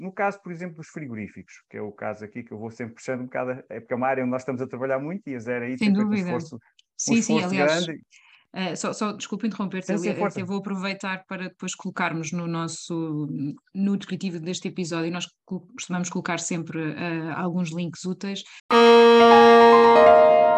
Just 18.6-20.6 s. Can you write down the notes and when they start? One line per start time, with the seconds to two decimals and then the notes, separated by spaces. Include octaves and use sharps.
18.71 A#3 D#6
19.20 F5
19.31 G#5
19.61 A#5
19.72 C6
19.84 A#5
19.96 D#5
20.06 F5